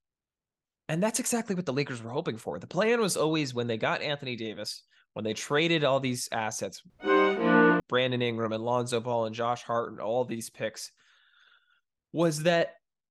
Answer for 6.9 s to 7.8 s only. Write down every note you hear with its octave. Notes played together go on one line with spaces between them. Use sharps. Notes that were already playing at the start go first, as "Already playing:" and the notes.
G3 D#4 C5 F#5
F3 A#3 D4 E4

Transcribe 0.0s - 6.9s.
And that's exactly what the Lakers were hoping for. The plan was always when they got Anthony Davis, when they traded all these assets,